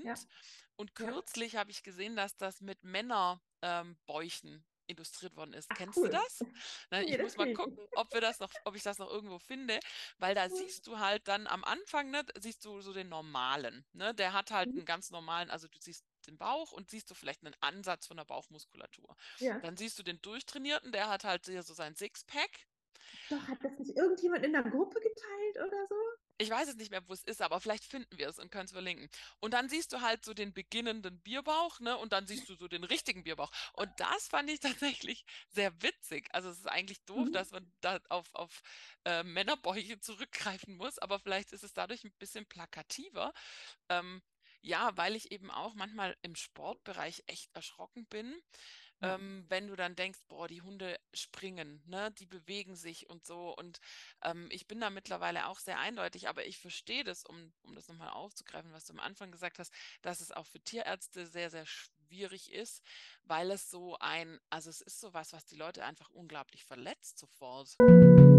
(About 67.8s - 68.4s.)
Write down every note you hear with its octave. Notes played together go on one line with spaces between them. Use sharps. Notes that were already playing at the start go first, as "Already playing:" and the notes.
Already playing: A#3 B4
F3
C#3
C#3